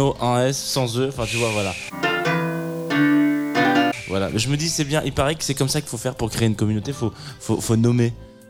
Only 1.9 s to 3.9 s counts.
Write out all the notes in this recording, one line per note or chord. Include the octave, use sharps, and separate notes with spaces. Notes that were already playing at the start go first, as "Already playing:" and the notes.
Already playing: F2 D3 G3
F4 A4
F2 E3 B4
D3 A3 D4
B2 B3 D4 F4
G4
D4 F4